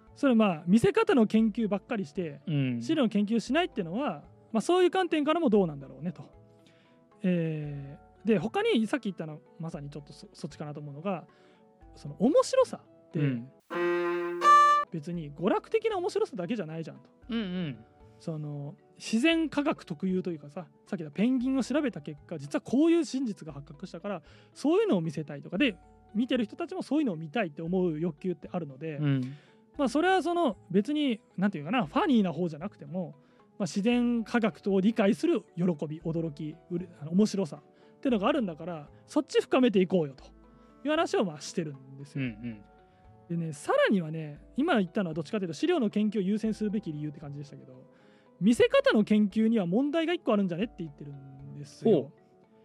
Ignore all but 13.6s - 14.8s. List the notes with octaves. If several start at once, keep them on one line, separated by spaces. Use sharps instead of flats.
F3
D5